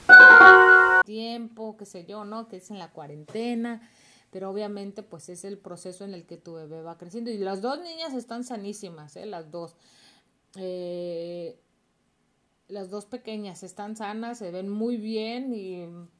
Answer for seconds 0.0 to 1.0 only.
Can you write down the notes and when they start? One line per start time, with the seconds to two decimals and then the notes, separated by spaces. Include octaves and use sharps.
0.09 F#5
0.20 C5
0.30 A#4
0.40 F#4